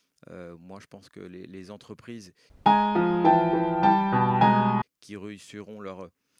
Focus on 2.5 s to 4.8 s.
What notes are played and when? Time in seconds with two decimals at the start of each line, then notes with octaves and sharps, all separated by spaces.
2.66 G#3 G#5 A#5
2.95 F3
3.24 E3 G5 A5
3.53 E3
3.83 G3 G5 A5
4.12 B2
4.41 G#3 G#5 A#5